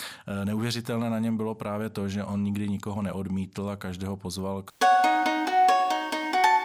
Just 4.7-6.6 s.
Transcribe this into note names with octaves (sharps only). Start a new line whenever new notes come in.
C#5 F#5
D#4
D#4
F#4
C#5
D#4
D#4
F#4
A5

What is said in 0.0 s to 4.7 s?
eh, neuvěřitelné na něm bylo právě to, že on nikdy nikoho neodmítl a každého pozval k